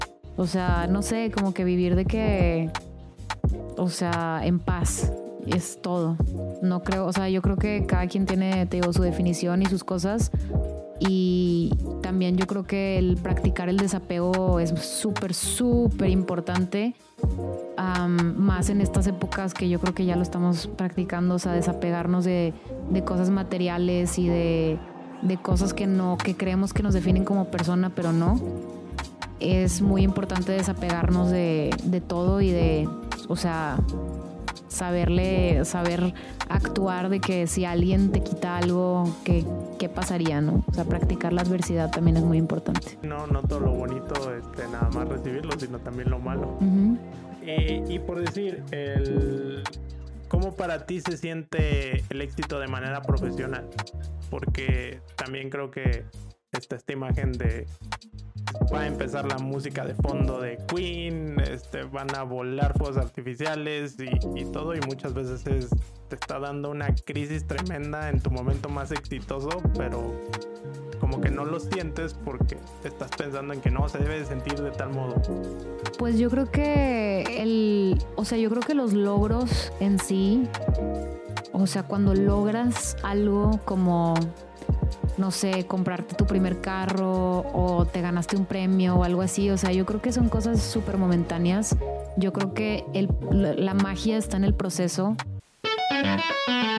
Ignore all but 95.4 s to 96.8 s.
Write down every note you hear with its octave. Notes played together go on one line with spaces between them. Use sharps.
A4
F#5
C#4
G2
E4
C#5
B3
A3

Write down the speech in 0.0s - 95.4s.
O sea, no sé, como que vivir de que, o sea, en paz es todo. No creo, o sea, yo creo que cada quien tiene, te su definición y sus cosas. Y también yo creo que el practicar el desapego es súper, súper importante. más en estas épocas que yo creo que ya lo estamos practicando, o sea, desapegarnos de, de cosas materiales y de, de, cosas que no, que creemos que nos definen como persona, pero no. Es muy importante desapegarnos de, de todo y de, o sea, saberle, saber actuar de que si alguien te quita algo, ¿qué, qué pasaría, no? O sea, practicar la adversidad también es muy importante. No, no todo lo bonito, este, nada más recibirlo, sino también lo malo. Eh, y por decir, el, ¿cómo para ti se siente el éxito de manera profesional? Porque también creo que está esta imagen de va a empezar la música de fondo de Queen, este, van a volar fuegos artificiales y, todo y muchas veces te está dando una crisis tremenda en tu momento más exitoso, pero como que no lo sientes porque estás pensando en que no se debe de sentir de tal modo. Pues yo creo que el, o sea, yo creo que los logros en sí, o sea, cuando logras algo como no sé, comprarte tu primer carro o te ganaste un premio o algo así. O sea, yo creo que son cosas súper momentáneas. Yo creo que la magia está en el proceso,